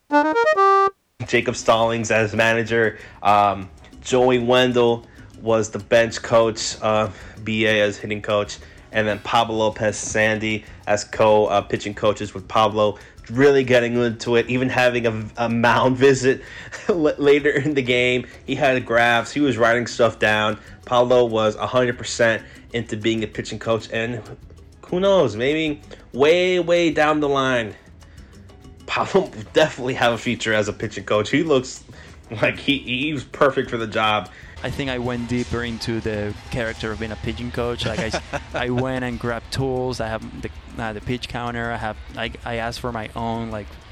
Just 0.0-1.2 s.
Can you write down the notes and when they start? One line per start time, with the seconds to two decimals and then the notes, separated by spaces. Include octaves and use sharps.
0.12 D4
0.23 D#4
0.34 A#4
0.45 D#5
0.56 G4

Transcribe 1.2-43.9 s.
Jacob Stallings as manager, um, Joey Wendle was the bench coach, uh, BA as hitting coach, and then Pablo Lopez Sandy as co uh, pitching coaches with Pablo really getting into it, even having a, a mound visit later in the game. He had graphs, he was writing stuff down. Pablo was 100% into being a pitching coach, and who knows, maybe way, way down the line, Pablo definitely have a future as a pitching coach. He looks like he, he was perfect for the job. I think I went deeper into the character of being a pigeon coach. Like I, I went and grabbed tools. I have the, uh, the pitch counter. I have I, I asked for my own like